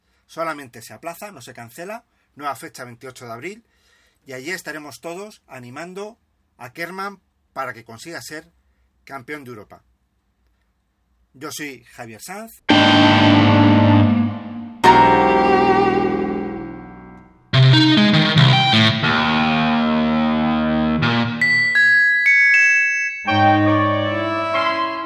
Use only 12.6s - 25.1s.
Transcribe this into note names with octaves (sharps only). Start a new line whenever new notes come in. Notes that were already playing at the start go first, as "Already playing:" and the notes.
G#2 A#3 B3 D4 D#5 G5
E1 B1 F#4 G4 A#4 C5 A#5 A6
C3
D#4
G#3
D#3
C2
G5
A2
D#2
A#2
B6
G#6
C#7
E7
G#2 D#4 C#5 G5
C#5 D5
E4 E5
C#4 C6